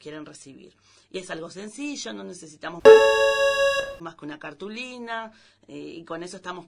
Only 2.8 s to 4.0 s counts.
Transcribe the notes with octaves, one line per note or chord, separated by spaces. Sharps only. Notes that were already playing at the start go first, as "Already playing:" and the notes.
A4 C#5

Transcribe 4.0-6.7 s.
más que una cartulina eh, y con eso estamos